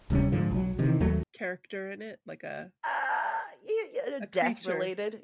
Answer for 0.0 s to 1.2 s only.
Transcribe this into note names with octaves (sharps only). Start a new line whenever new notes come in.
D1 C3 G3 C#4
G#2 D3 F3
B1 F#3
C3 D#3 E3
D#2 F#3 A3